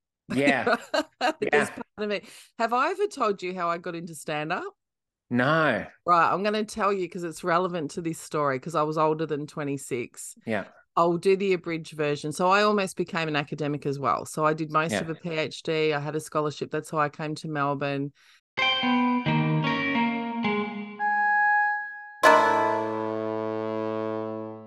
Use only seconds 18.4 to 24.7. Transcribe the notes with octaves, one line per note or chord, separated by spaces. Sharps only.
C5 G5
B3
D#3 A#3
C#4 A#4
A#3
G#3
G#5
A2 A#3 D4 E4 D#5 C6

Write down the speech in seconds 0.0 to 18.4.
yeah. Yeah. part of me. Have I ever told you how I got into stand up? No. Right, I'm going to tell you because it's relevant to this story because I was older than 26. Yeah. I'll do the abridged version. So I almost became an academic as well. So I did most Yeah. of a PhD. I had a scholarship. That's how I came to Melbourne.